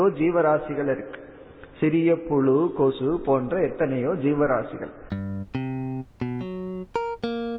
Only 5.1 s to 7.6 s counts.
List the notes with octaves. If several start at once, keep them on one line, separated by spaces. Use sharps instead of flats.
G2
C3
B2
F#3
A#4
A#3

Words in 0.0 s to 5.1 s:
ஜீவராசிகள் இருக்கு. சிறிய புழு கொசு போன்ற எத்தனையோ ஜீவராசிகள்.